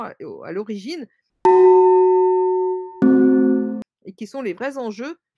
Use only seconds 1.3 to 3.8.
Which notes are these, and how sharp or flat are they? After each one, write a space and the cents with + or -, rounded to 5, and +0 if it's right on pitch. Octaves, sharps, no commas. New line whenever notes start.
F#4 +0 A5 +45
A3 -15 C4 +0 F#4 +0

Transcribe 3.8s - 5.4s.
et qui sont les vrais enjeux